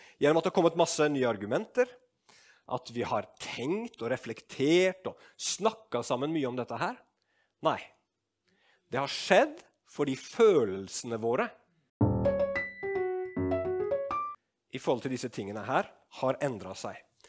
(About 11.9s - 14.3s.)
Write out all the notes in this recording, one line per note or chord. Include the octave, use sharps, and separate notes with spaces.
D#1
C#5
C#5
B6
G4
F#4
F#2
E5
F#4
G#4
C#5
D6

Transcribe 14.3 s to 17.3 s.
i forhold til disse tingene her har endra seg.